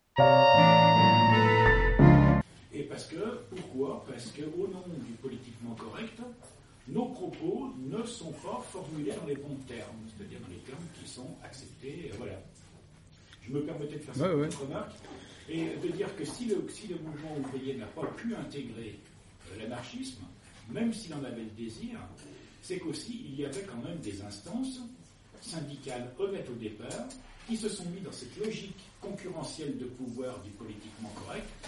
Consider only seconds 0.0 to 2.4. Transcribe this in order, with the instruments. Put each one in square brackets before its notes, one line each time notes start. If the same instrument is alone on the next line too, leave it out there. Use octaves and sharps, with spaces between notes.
[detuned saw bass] C3 [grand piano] C#5 D5 F5 [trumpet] A#5
[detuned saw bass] A2 [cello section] E3 B3 D4
[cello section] A#2 D3 F#3
A4 B4
[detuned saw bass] F1 [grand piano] A6
[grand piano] C#2 [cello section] F3 C#4 F4 [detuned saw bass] D4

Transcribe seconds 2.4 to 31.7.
Et parce que, pourquoi Parce que, au nom du politiquement correct, nos propos ne sont pas formulés dans les bons termes, c'est-à-dire dans les termes qui sont acceptés. euh, Voilà. Je me permettais de faire cette Ouais, ouais. petite remarque et de dire que si le, si le mouvement ouvrier n'a pas pu intégrer euh, l'anarchisme, même s'il en avait le désir, c'est qu'aussi il y avait quand même des instances syndicales honnêtes au départ qui se sont mis dans cette logique concurrentielle de pouvoir du politiquement correct